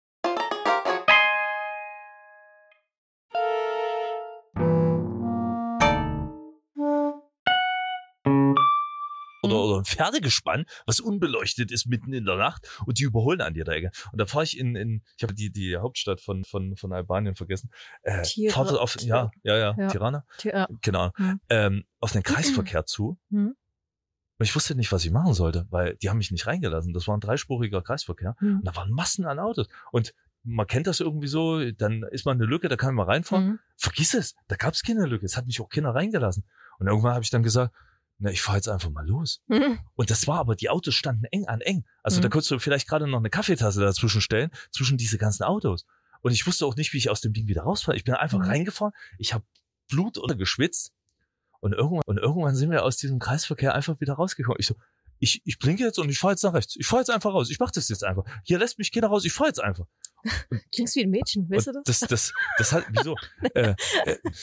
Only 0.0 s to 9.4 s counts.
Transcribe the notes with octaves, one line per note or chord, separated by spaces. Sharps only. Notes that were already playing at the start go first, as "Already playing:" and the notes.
F4 C5
A4 A#5
G#4
G4 A#4 C5 F5
F3 F#3 F#4 G#4 C#5
D#5 G#5 B5 C6
A4 A#4 E5 F5
G2 A#2 E3
A#3
E1 D2 D#4 A4 D5
D4
F#5
C#3
D6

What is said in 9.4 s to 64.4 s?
oder, oder ein Pferdegespann, was unbeleuchtet ist mitten in der Nacht und die überholen an jeder Ecke. Und da fahre ich in, in ich habe die, die Hauptstadt von, von, von Albanien vergessen. Äh, Tira- fahr dort auf, ja, ja, ja, Ja. Tirana, Ja. genau, Mhm. ähm, auf den Kreisverkehr zu. Mhm. Und ich wusste nicht, was ich machen sollte, weil die haben mich nicht reingelassen. Das war ein dreispuriger Kreisverkehr. Hm. Und da waren Massen an Autos. Und man kennt das irgendwie so, dann ist man eine Lücke, da kann man reinfahren. Hm. Vergiss es, da gab es keine Lücke. Es hat mich auch keiner reingelassen. Und irgendwann habe ich dann gesagt, na, ich fahre jetzt einfach mal los. Hm. Und das war aber, die Autos standen eng an eng. Also Mhm. da konntest du vielleicht gerade noch eine Kaffeetasse dazwischen stellen, zwischen diese ganzen Autos. Und ich wusste auch nicht, wie ich aus dem Ding wieder rausfahre. Ich bin einfach Mhm. reingefahren, ich habe Blut oder geschwitzt. Und irgendwann, und irgendwann sind wir aus diesem Kreisverkehr einfach wieder rausgekommen. Ich so, ich, ich blinke jetzt und ich fahre jetzt nach rechts. Ich fahre jetzt einfach raus. Ich mache das jetzt einfach. Hier lässt mich keiner raus. Ich fahre jetzt einfach. Klingst wie ein Mädchen, weißt Und du das? das, das, das hat, wieso? äh, äh,